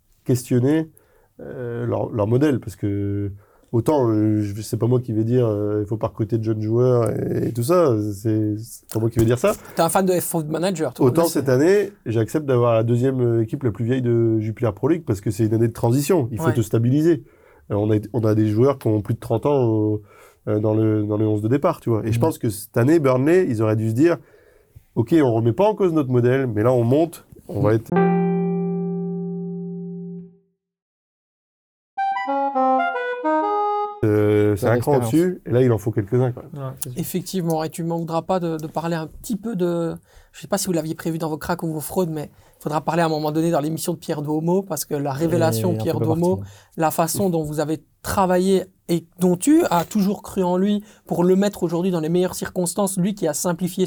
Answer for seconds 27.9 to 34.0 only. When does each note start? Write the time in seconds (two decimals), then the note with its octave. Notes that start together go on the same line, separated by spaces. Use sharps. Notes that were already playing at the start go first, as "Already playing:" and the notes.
27.92 F3 G4
31.98 G5
32.16 B5
32.27 C#4
32.55 C4
32.78 F5
32.95 B4
33.24 D#4
33.42 G#4